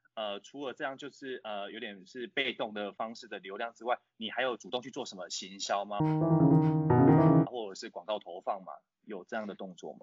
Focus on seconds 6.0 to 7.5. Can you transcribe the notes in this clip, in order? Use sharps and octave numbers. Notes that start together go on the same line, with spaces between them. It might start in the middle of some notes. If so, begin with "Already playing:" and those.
Already playing: D#3
E3
D#3
C#3
D#3
B2
C#3
D#3
E3
C#3